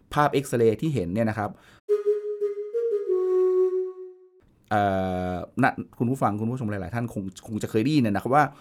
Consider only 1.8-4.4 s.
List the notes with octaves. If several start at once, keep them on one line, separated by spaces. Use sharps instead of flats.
G#4
G#4
G#4
A#4
G#4
F#4